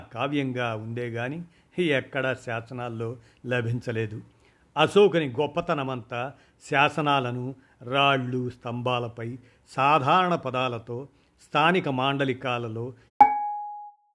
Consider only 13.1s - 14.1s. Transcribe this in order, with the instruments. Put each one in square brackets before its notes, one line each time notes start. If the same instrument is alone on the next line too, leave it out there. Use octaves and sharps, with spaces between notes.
[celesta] G#5